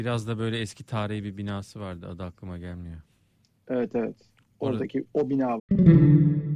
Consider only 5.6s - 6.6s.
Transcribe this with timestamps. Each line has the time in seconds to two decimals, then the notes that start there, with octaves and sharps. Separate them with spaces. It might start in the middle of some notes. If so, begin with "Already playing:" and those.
5.71 G3
5.79 F#3
5.86 E3
5.94 D3